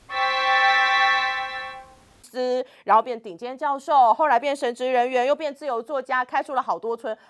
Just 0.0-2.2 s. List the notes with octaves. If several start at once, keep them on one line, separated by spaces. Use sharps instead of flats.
C5 G5 C#6 E6 A6 B6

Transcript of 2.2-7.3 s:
司，然后变顶尖教授，后来变神职人员，又变自由作家，开出了好多村。